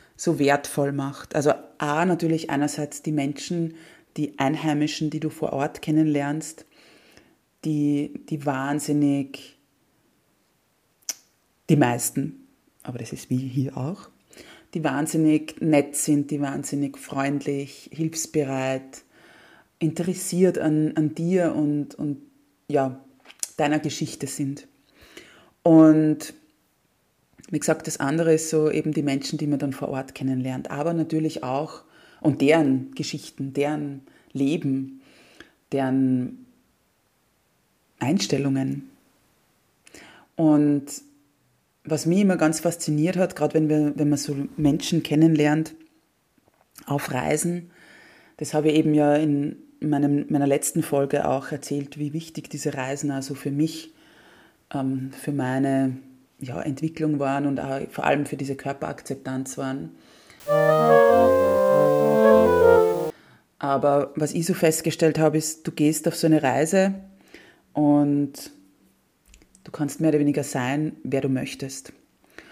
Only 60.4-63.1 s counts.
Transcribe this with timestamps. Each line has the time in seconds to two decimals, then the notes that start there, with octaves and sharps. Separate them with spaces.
60.48 D#3 D5
60.68 D#5
60.78 A#3
60.89 C#5
61.09 F#2 C5
61.39 G3
61.69 D3
61.99 A3
62.24 C#5
62.29 F2 C5
62.45 B4
62.60 F3 A#4
62.75 A4
62.90 D#3